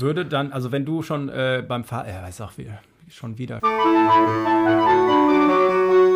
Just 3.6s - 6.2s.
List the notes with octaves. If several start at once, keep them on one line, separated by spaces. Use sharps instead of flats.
A3 D6
B5
E4
A5
A2 B5
A2
E4 A5
A2 F#5
B5
F#4 A5
D4 B5
F#3 D6
F#3
F#3
F#4